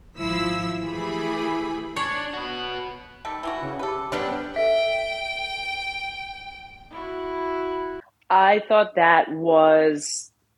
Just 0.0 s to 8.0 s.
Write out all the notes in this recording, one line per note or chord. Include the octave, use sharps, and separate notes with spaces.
G#1 F3 E4 E6 B6
E3 A3 E4 G4 G#4 B5
D4 C#5
F#4 B4
D#3 G3 A4
E3 G3 E4 F#4
C#3
G4 A4 B4
G3 B3 C#4 D4 A4 G5
A4 E5 G5
E4 F#4